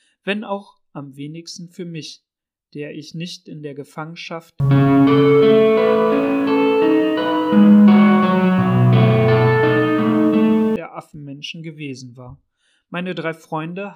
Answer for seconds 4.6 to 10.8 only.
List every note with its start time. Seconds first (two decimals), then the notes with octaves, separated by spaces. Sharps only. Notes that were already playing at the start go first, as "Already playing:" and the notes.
Already playing: C#3
4.71 C#4
5.07 A4
5.42 A3
5.77 B4
6.12 C#4
6.47 A4
6.82 D#4
7.17 B4
7.52 G#3
7.88 F#4
8.22 F#3
8.58 B2
8.93 A3
9.28 A4
9.63 D#4
9.98 A3
10.33 A3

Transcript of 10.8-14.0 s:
der Affenmenschen gewesen war. Meine drei Freunde